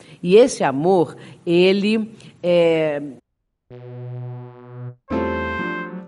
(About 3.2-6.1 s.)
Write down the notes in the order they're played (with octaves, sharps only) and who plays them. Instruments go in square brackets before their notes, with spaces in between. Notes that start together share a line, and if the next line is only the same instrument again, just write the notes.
[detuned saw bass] B2
[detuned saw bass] E2 [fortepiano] G3 A3 C4 [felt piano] C#4 E4 F4 [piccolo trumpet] C5
[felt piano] F3 D4 [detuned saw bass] F#3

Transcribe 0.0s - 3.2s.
E esse amor, ele é,